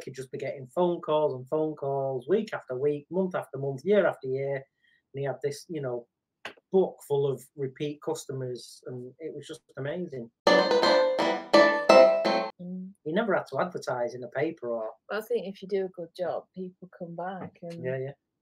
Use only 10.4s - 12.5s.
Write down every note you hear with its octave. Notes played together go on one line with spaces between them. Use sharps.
F#3 B3 D4 D5
C5
B4
E3 B3 D4 C5
E3 G3 B3
E3 A3 D4 D5
G3 C4 E5
F#3 A3 C4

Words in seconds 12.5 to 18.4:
Mm. He never had to advertise in a paper or I think if you do a good job, people come back and yeah, yeah,